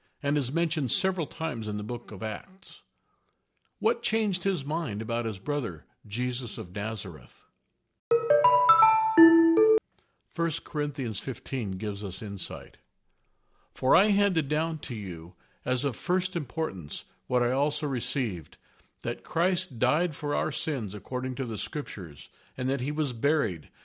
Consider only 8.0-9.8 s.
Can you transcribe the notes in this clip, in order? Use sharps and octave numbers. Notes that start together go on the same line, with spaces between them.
A#4
D5
B5
E6
A5
E4
A4